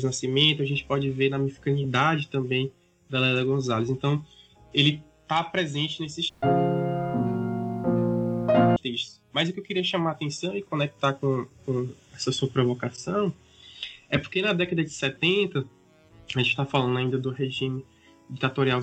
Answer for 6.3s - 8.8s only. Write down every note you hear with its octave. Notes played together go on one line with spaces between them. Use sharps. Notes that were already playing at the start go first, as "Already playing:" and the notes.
C#3 F3 F5
A#2 F#3
A#2 F3
D#5
A#2 F3 F5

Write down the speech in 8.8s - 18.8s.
textos. Mas o que eu queria chamar a atenção e conectar com, com essa sua provocação é porque na década de 70, a gente está falando ainda do regime ditatorial